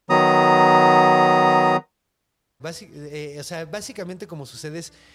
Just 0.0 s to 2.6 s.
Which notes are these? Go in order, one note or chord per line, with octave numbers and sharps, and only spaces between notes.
D#3 F#3 B3 A#5 D#6